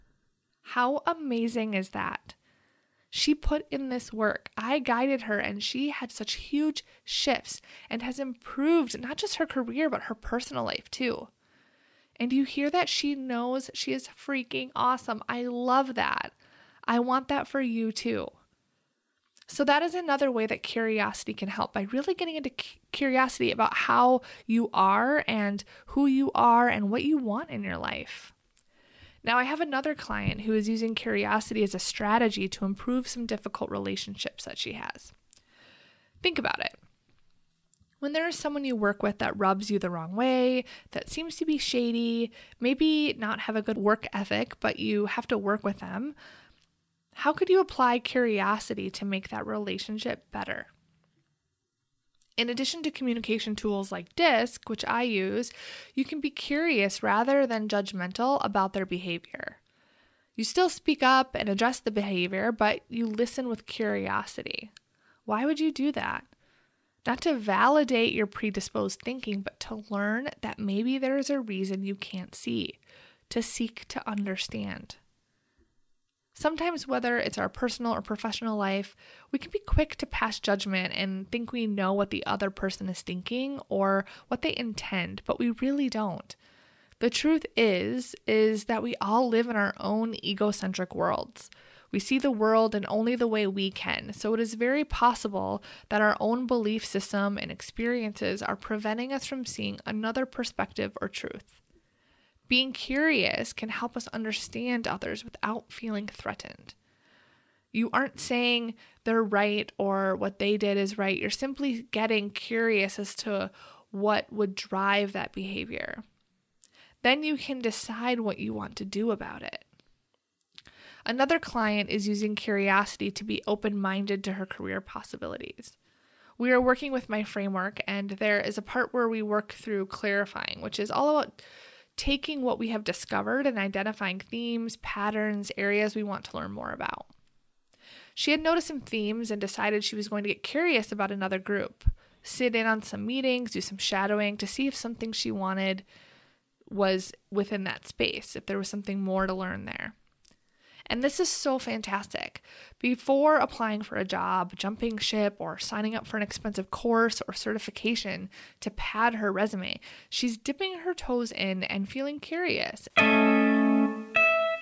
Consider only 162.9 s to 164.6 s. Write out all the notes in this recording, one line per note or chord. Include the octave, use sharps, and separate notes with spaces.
A3 C#4 A4 D#5 E5
E5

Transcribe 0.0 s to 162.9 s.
How amazing is that? She put in this work. I guided her, and she had such huge shifts and has improved not just her career, but her personal life too. And you hear that she knows she is freaking awesome. I love that. I want that for you too. So, that is another way that curiosity can help by really getting into curiosity about how you are and who you are and what you want in your life. Now, I have another client who is using curiosity as a strategy to improve some difficult relationships that she has. Think about it. When there is someone you work with that rubs you the wrong way, that seems to be shady, maybe not have a good work ethic, but you have to work with them, how could you apply curiosity to make that relationship better? In addition to communication tools like DISC, which I use, you can be curious rather than judgmental about their behavior. You still speak up and address the behavior, but you listen with curiosity. Why would you do that? Not to validate your predisposed thinking, but to learn that maybe there is a reason you can't see, to seek to understand. Sometimes, whether it's our personal or professional life, we can be quick to pass judgment and think we know what the other person is thinking or what they intend, but we really don't. The truth is is that we all live in our own egocentric worlds. We see the world in only the way we can, so it is very possible that our own belief system and experiences are preventing us from seeing another perspective or truth. Being curious can help us understand others without feeling threatened. You aren't saying they're right or what they did is right. You're simply getting curious as to what would drive that behavior. Then you can decide what you want to do about it. Another client is using curiosity to be open minded to her career possibilities. We are working with my framework, and there is a part where we work through clarifying, which is all about taking what we have discovered and identifying themes, patterns, areas we want to learn more about. She had noticed some themes and decided she was going to get curious about another group, sit in on some meetings, do some shadowing to see if something she wanted was within that space, if there was something more to learn there. And this is so fantastic. Before applying for a job, jumping ship, or signing up for an expensive course or certification to pad her resume, she's dipping her toes in and feeling curious.